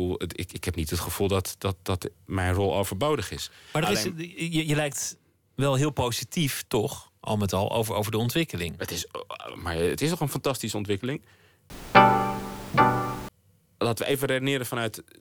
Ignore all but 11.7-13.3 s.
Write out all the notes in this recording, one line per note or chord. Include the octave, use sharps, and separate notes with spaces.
B2 G3 D4 A4 D5
B2 G3 D4 A4 D5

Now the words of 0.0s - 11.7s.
Ik, ik, heb niet het gevoel dat, dat, dat mijn rol overbodig is. Maar er is, je, je lijkt wel heel positief, toch? Al met al over, over de ontwikkeling. Het is, maar het is toch een fantastische ontwikkeling.